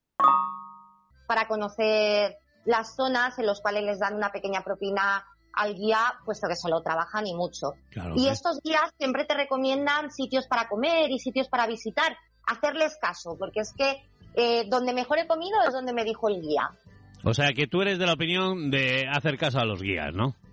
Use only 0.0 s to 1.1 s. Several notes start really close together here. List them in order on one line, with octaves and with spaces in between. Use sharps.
C#6 D#6 A#5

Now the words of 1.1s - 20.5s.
para conocer las zonas en los cuales les dan una pequeña propina al guía, puesto que solo trabajan y mucho. y estos guías siempre te recomiendan sitios para comer y sitios para visitar. Hacerles caso, porque es que eh, donde mejor he comido es donde me dijo el guía. O sea, que tú eres de la opinión de hacer caso a los guías, ¿no?